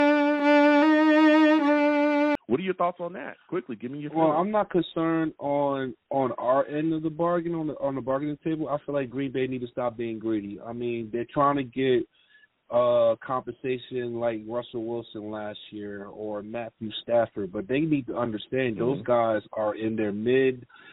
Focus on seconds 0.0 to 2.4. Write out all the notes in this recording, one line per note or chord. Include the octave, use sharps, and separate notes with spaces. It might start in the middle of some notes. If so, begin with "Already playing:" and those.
Already playing: D4
D4
D#4
D4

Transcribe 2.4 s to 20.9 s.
What are your thoughts on that? Quickly, give me your. Thoughts. Well, I'm not concerned on on our end of the bargain on the on the bargaining table. I feel like Green Bay need to stop being greedy. I mean, they're trying to get uh, compensation like Russell Wilson last year or Matthew Stafford, but they need to understand mm-hmm. those guys are in their mid